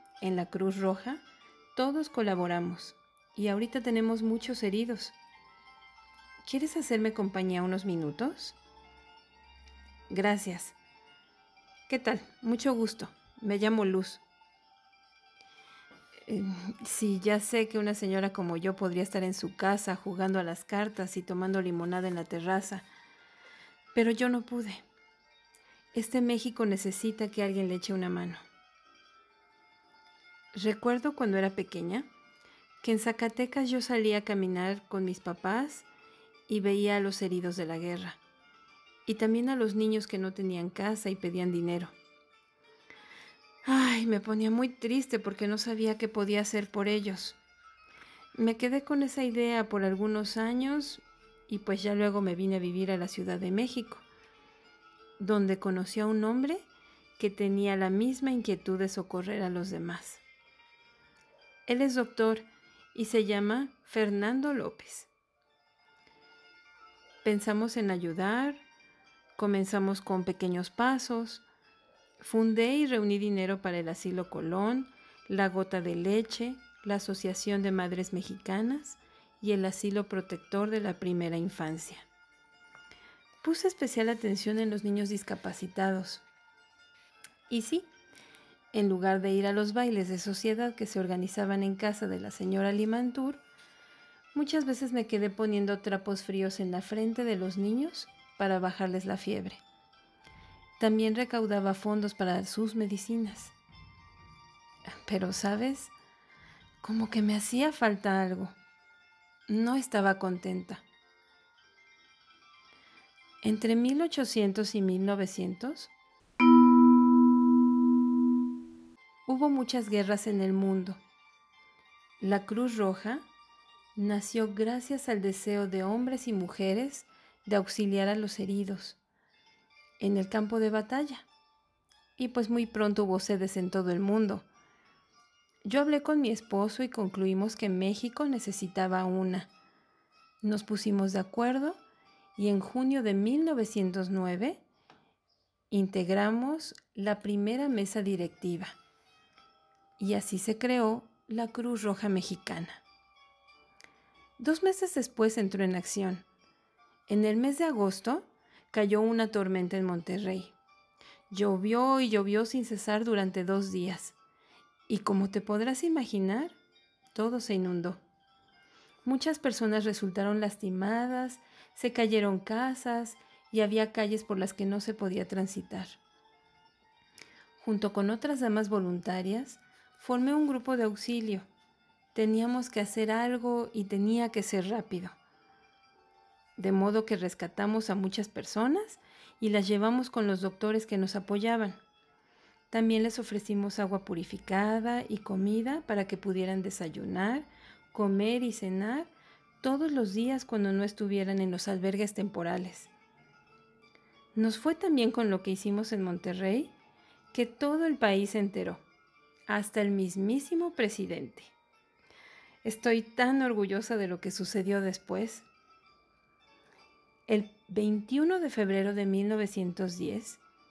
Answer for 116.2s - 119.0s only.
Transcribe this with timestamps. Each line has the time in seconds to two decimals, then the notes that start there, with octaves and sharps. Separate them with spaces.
116.40 B3 E4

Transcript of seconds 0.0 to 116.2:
en la Cruz Roja, todos colaboramos y ahorita tenemos muchos heridos. ¿Quieres hacerme compañía unos minutos? Gracias. ¿Qué tal? Mucho gusto. Me llamo Luz. Em, sí, ya sé que una señora como yo podría estar en su casa jugando a las cartas y tomando limonada en la terraza, pero yo no pude. Este México necesita que alguien le eche una mano. Recuerdo cuando era pequeña que en Zacatecas yo salía a caminar con mis papás y veía a los heridos de la guerra, y también a los niños que no tenían casa y pedían dinero. Ay, me ponía muy triste porque no sabía qué podía hacer por ellos. Me quedé con esa idea por algunos años y pues ya luego me vine a vivir a la Ciudad de México, donde conocí a un hombre que tenía la misma inquietud de socorrer a los demás. Él es doctor y se llama Fernando López. Pensamos en ayudar, comenzamos con pequeños pasos, Fundé y reuní dinero para el Asilo Colón, la Gota de Leche, la Asociación de Madres Mexicanas y el Asilo Protector de la Primera Infancia. Puse especial atención en los niños discapacitados. Y sí, en lugar de ir a los bailes de sociedad que se organizaban en casa de la señora Limantur, muchas veces me quedé poniendo trapos fríos en la frente de los niños para bajarles la fiebre. También recaudaba fondos para sus medicinas. Pero, ¿sabes? Como que me hacía falta algo. No estaba contenta. Entre 1800 y 1900